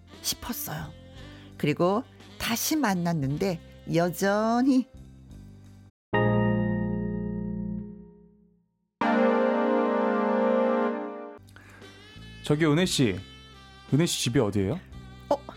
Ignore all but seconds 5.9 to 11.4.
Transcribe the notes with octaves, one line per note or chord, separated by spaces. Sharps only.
A#1 F3 G#3 G#4 A#5 A#6
G#3 A#3 C4 D4